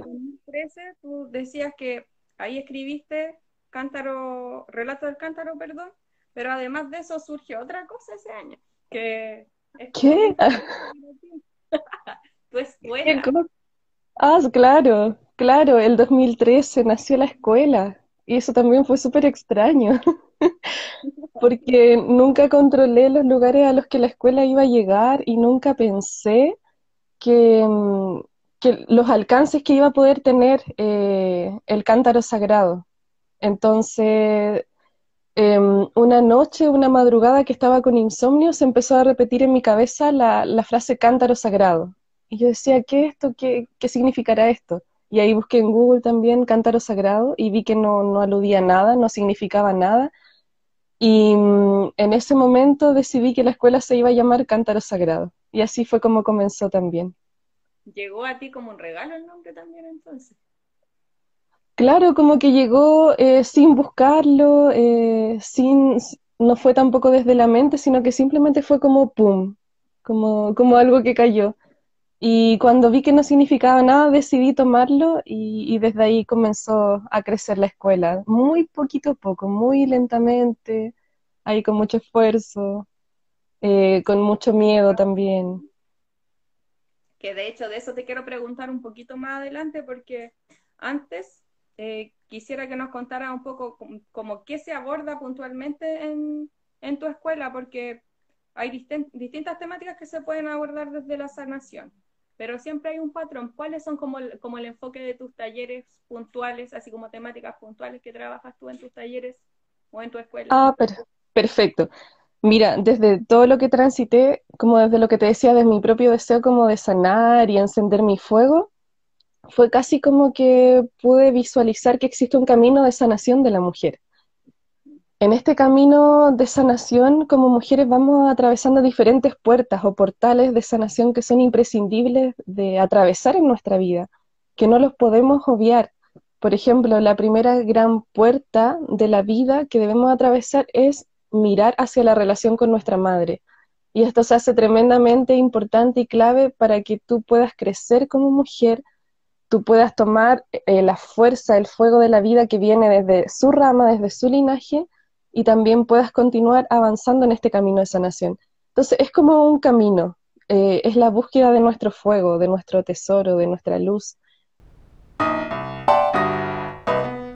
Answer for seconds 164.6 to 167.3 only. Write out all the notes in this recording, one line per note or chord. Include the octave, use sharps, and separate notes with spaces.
A#1 D#4 D#6
C2
D5 E5 F#5 G5 A5 C6
G1 G2 F#4 E5 D#6 A#6
C2 B4 D#5
B3